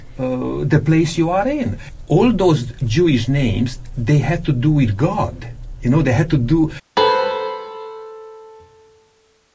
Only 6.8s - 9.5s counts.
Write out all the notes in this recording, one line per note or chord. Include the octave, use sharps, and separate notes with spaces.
A4 B4 C5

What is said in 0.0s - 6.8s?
uh, the place you are in. All those Jewish names they had to do with God. You know, they had to do.